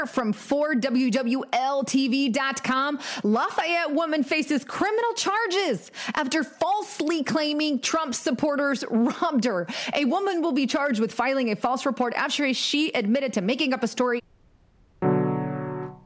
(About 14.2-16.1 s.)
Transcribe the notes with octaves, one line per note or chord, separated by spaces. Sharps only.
B2 D3 F#3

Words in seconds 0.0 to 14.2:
from 4WWLTV.com. Lafayette woman faces criminal charges after falsely claiming Trump supporters robbed her. A woman will be charged with filing a false report after she admitted to making up a story